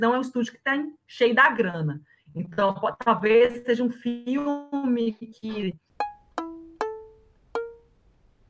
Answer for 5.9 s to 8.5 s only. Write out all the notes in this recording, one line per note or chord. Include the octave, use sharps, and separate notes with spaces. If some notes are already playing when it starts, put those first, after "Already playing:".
G#5
E4
A4
A#4